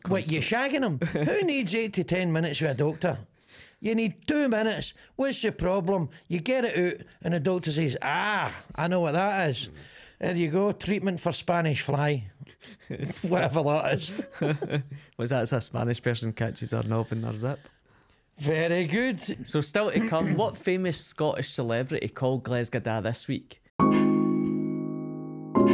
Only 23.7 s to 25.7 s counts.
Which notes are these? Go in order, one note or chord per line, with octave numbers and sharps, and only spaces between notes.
D#3 G#3 C4 F4 C#6
B2 G#3 C#4 F4 C6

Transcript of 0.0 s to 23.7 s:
What, you consult. shagging him? Who needs eight to ten minutes with a doctor? You need two minutes. What's the problem? You get it out, and the doctor says, Ah, I know what that is. There you go. Treatment for Spanish fly. Whatever that is. Was that as a Spanish person catches their knob in their zip? Very good. So still to come, what famous Scottish celebrity called Glasgow this week?